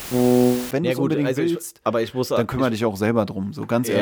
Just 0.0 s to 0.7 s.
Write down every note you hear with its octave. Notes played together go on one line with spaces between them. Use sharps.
B2